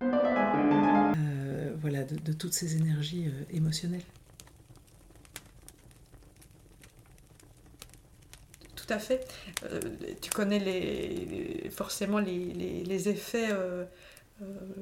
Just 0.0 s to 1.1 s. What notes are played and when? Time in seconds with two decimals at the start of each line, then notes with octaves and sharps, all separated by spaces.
0.01 B3 C5
0.13 D5
0.19 B3
0.25 E5
0.36 G#3 G#5
0.54 D3
0.71 G#3 A5
0.83 G#5
0.89 G#3
0.95 F5